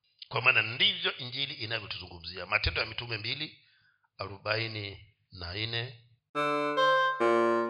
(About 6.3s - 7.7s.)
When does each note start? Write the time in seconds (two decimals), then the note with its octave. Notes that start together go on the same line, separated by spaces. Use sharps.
6.35 D3
6.77 C5
7.20 A#2